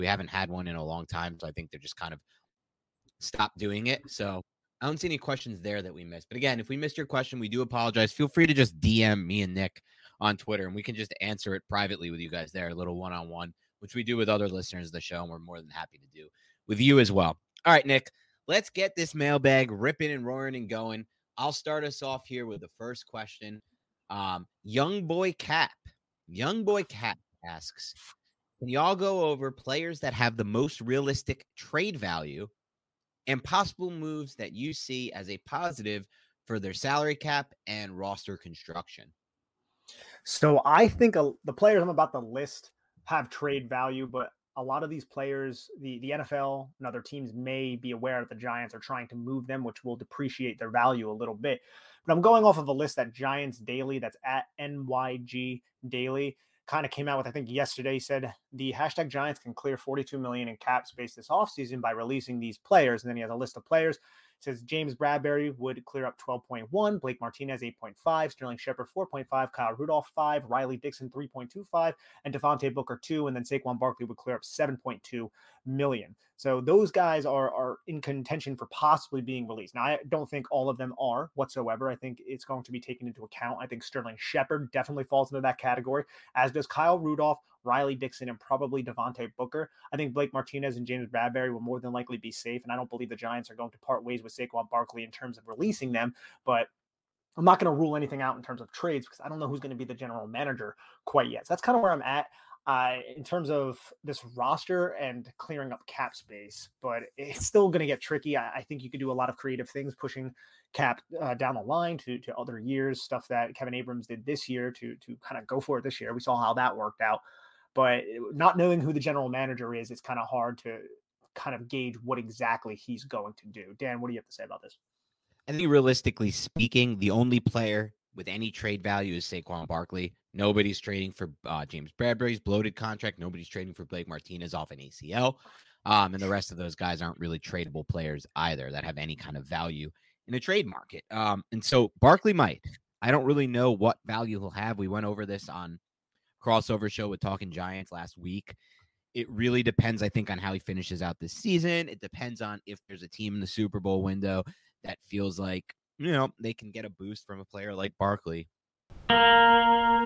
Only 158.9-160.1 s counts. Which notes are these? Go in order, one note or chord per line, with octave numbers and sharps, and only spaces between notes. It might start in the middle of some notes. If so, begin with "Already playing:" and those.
A#3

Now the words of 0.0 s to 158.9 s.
We haven't had one in a long time, so I think they're just kind of stopped doing it. So I don't see any questions there that we missed. But again, if we missed your question, we do apologize. Feel free to just DM me and Nick on Twitter, and we can just answer it privately with you guys there, a little one on one, which we do with other listeners of the show, and we're more than happy to do with you as well. All right, Nick, let's get this mailbag ripping and roaring and going. I'll start us off here with the first question. Um, Young Boy Cap, Young Boy Cap asks, can y'all go over players that have the most realistic trade value and possible moves that you see as a positive for their salary cap and roster construction? So I think the players I'm about to list have trade value, but a lot of these players, the, the NFL and other teams may be aware that the Giants are trying to move them, which will depreciate their value a little bit. But I'm going off of a list that Giants Daily, that's at NYG Daily, kind of came out with, I think yesterday said the hashtag Giants can clear 42 million in cap space this offseason by releasing these players. And then he has a list of players says James Bradberry would clear up 12.1, Blake Martinez 8.5, Sterling Shepard 4.5, Kyle Rudolph 5, Riley Dixon 3.25, and Devontae Booker 2, and then Saquon Barkley would clear up 7.2 million. So those guys are are in contention for possibly being released. Now I don't think all of them are whatsoever. I think it's going to be taken into account. I think Sterling Shepard definitely falls into that category, as does Kyle Rudolph, Riley Dixon, and probably Devontae Booker. I think Blake Martinez and James Bradberry will more than likely be safe, and I don't believe the Giants are going to part ways with Saquon Barkley in terms of releasing them. But I'm not going to rule anything out in terms of trades because I don't know who's going to be the general manager quite yet. So that's kind of where I'm at uh, in terms of this roster and clearing up cap space, but it's still going to get tricky. I, I, think you could do a lot of creative things, pushing cap uh, down the line to to other years, stuff that Kevin Abrams did this year to to kind of go for it this year. We saw how that worked out, but not knowing who the general manager is, it's kind of hard to kind of gauge what exactly he's going to do. Dan, what do you have to say about this? I think realistically speaking, the only player with any trade value is Saquon Barkley. Nobody's trading for uh, James Bradberry's bloated contract. Nobody's trading for Blake Martinez off an ACL. Um, and the rest of those guys aren't really tradable players either that have any kind of value in a trade market. Um, and so Barkley might. I don't really know what value he'll have. We went over this on crossover show with Talking Giants last week. It really depends, I think, on how he finishes out this season. It depends on if there's a team in the Super Bowl window that feels like you know, they can get a boost from a player like Barkley